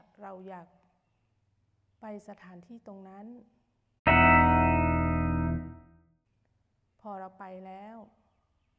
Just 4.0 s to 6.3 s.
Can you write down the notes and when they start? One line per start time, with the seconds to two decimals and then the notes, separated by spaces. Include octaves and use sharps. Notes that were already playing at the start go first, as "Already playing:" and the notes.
4.07 E1 E2 D#4 E5 F#5